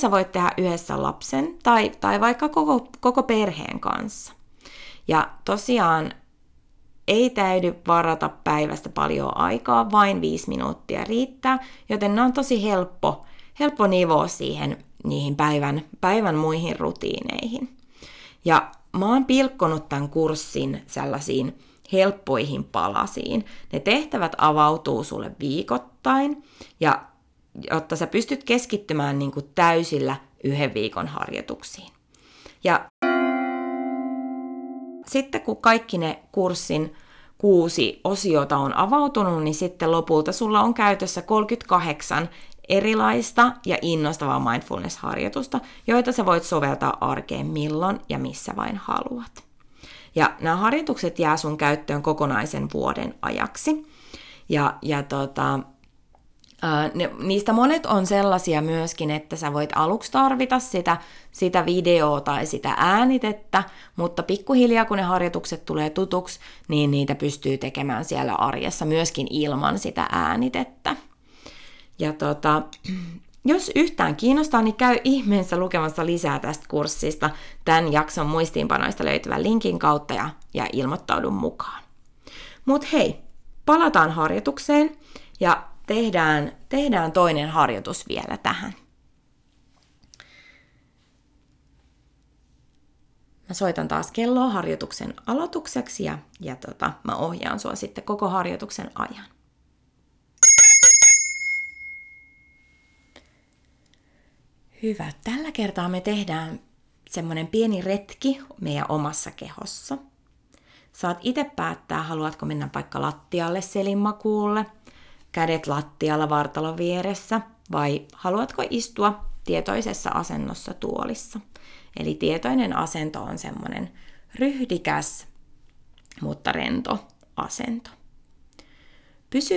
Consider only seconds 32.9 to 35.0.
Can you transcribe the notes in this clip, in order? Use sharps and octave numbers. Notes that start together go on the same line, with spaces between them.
C4 C#4 F4 E5 F5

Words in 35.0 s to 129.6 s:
sitten kun kaikki ne kurssin kuusi osiota on avautunut, niin sitten lopulta sulla on käytössä 38 erilaista ja innostavaa mindfulness-harjoitusta, joita sä voit soveltaa arkeen milloin ja missä vain haluat. Ja nämä harjoitukset jää sun käyttöön kokonaisen vuoden ajaksi. Ja, ja tota, ne, niistä monet on sellaisia myöskin, että sä voit aluksi tarvita sitä, sitä videoa tai sitä äänitettä, mutta pikkuhiljaa kun ne harjoitukset tulee tutuksi, niin niitä pystyy tekemään siellä arjessa myöskin ilman sitä äänitettä. Ja tota, jos yhtään kiinnostaa, niin käy ihmeessä lukemassa lisää tästä kurssista tämän jakson muistiinpanoista löytyvän linkin kautta ja, ja ilmoittaudun mukaan. Mutta hei, palataan harjoitukseen ja tehdään, tehdään toinen harjoitus vielä tähän. Mä soitan taas kelloa harjoituksen aloitukseksi ja, ja tota, mä ohjaan sua sitten koko harjoituksen ajan. Hyvä. Tällä kertaa me tehdään semmoinen pieni retki meidän omassa kehossa. Saat itse päättää, haluatko mennä vaikka lattialle selinmakuulle, kädet lattialla vartalon vieressä, vai haluatko istua tietoisessa asennossa tuolissa. Eli tietoinen asento on semmoinen ryhdikäs, mutta rento asento. Pysy